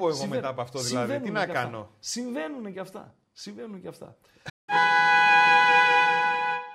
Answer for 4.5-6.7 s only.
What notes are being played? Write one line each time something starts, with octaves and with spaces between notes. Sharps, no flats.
B4 G#5